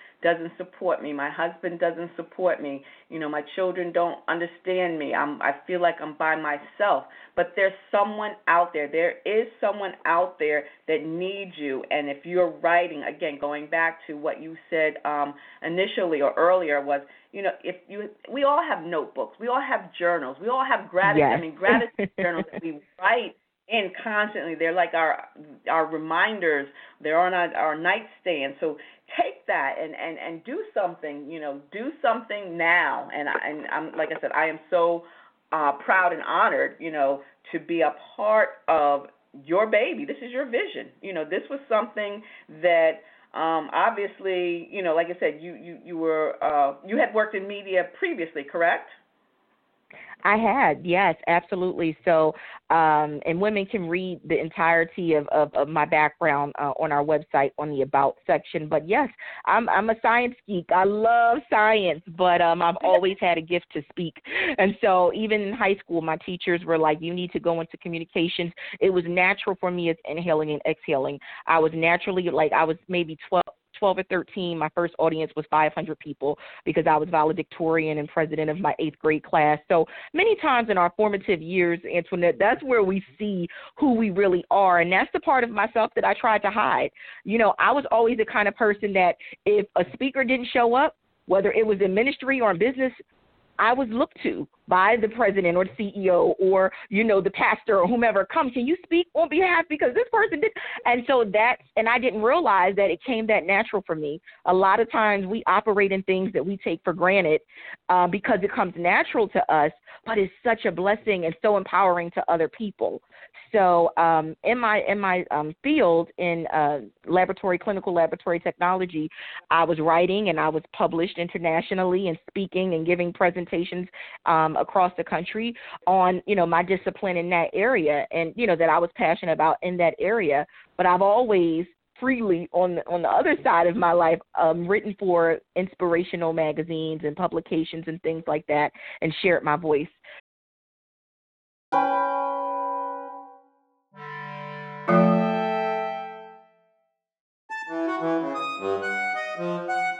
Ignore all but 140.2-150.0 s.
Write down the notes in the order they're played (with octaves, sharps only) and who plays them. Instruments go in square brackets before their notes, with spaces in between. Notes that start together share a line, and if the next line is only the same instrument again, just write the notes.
[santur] C#4 B4 G5
[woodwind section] D3 G3
[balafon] F3 A3 F4 [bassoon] A4 [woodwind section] E5 G5
[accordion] A5
E3
F#4
E3
C#3
D#6
G2
F#5
D#5
F3
F#5